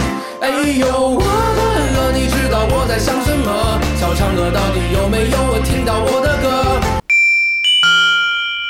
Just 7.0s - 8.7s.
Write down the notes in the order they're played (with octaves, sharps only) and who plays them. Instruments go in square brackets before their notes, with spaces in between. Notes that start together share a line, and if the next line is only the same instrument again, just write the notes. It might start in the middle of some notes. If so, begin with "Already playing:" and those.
[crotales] D7
F#7
F6